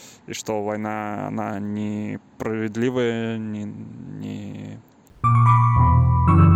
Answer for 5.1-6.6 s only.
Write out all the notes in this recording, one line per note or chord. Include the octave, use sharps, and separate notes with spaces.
A#2 D6
C#6
B5 D6
E2 B2
F#2 C#3 E3 C#6 E6